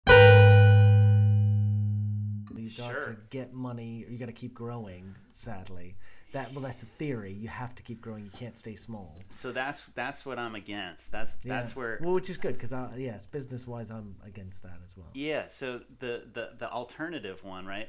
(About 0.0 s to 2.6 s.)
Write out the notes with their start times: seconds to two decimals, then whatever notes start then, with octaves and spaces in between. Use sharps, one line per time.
0.07 G#2 A#4 B4 G5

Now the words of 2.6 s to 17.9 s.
You've got Sure. to get money. You got to keep growing. Sadly, that well, that's a theory. You have to keep growing. You can't stay small. So that's that's what I'm against. That's that's Yeah. where Well, which is good because yes, business wise, I'm against that as well. Yeah, so the, the the alternative one, right?